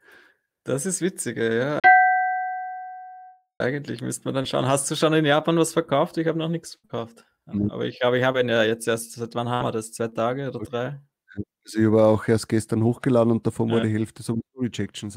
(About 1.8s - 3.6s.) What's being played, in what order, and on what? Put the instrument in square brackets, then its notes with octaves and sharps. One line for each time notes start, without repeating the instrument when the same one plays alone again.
[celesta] F#5 G6 B6